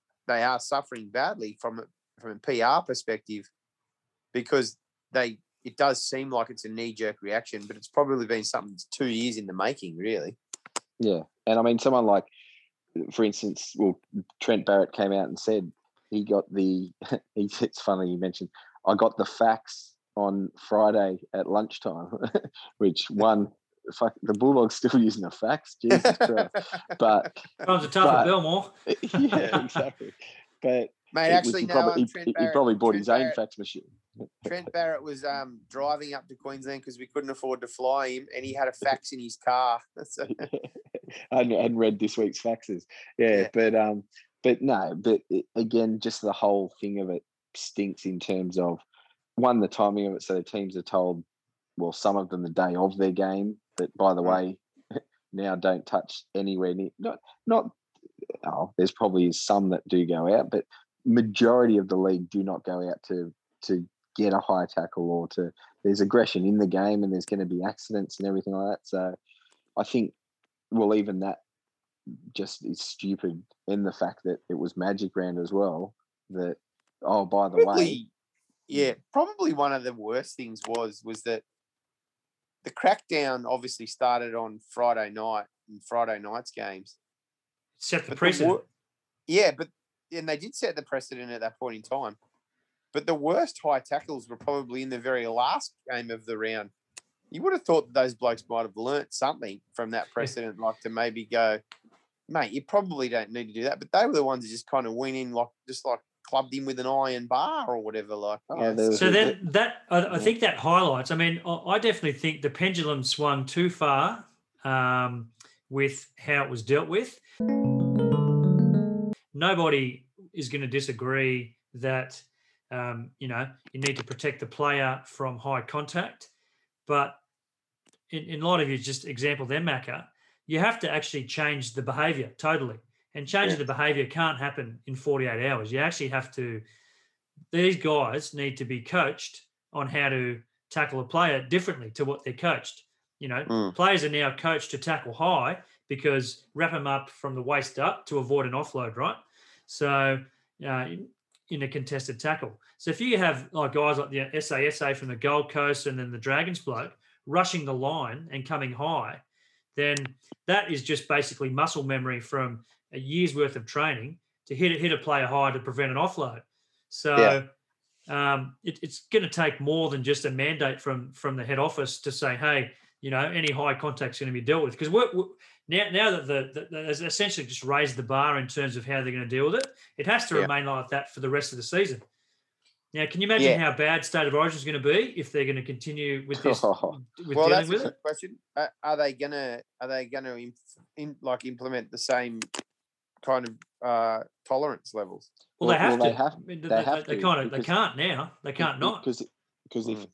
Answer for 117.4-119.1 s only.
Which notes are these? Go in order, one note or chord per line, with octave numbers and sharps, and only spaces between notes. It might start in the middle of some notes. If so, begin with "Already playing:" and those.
Already playing: A3 B4
C#4
C3
F3
G#3 A#4
D3 A4
D3
F#3
A#3
G#3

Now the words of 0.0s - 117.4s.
they are suffering badly from a, from a PR perspective because they it does seem like it's a knee jerk reaction, but it's probably been something that's two years in the making, really. Yeah, and I mean, someone like, for instance, well, Trent Barrett came out and said he got the. He, it's funny you mentioned. I got the fax on Friday at lunchtime, which one. Fuck, the Bulldogs still using a fax. Jesus Christ! But Times are tough But- at Belmore. yeah, exactly. But Mate, actually, he no, probably, um, he, Trent he Barrett, probably bought Trent his own Barrett- fax machine. Trent Barrett was um, driving up to Queensland because we couldn't afford to fly him, and he had a fax in his car. So, I hadn't, I hadn't read this week's faxes. Yeah, Yeah. but um, but no, but it, again, just the whole thing of it stinks in terms of one, the timing of it. So the teams are told, well, some of them the day of their game, that by the Mm. way, now don't touch anywhere near. Not not. Oh, there's probably some that do go out, but majority of the league do not go out to to get a high tackle or to. There's aggression in the game, and there's going to be accidents and everything like that. So, I think well, even that just is stupid in the fact that it was Magic Round as well. That oh, by the way, probably, yeah, mm. probably one of the worst things was was that the crackdown obviously started on Friday night and Friday night's games. Set the But precedent. wor- yeah, but and they did set the precedent at that point in time. But the worst high tackles were probably in the very last game of the round. You would have thought that those blokes might have learnt something from that precedent, like to maybe go, mate, you probably don't need to do that. But they were the ones that just kind of went in, like just like clubbed him with an iron bar or whatever. Like, Oh, you know, was So then that I, I think that highlights. I mean, I, I definitely think the pendulum swung too far um, with how it was dealt with.